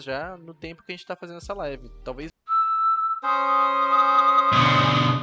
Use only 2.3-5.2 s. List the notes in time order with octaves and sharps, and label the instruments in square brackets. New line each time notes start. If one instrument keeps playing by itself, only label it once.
[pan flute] E6
[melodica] C#4 C5 [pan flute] D#6
[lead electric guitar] B2 D3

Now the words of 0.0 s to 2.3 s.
já no tempo que a gente tá fazendo essa live. Talvez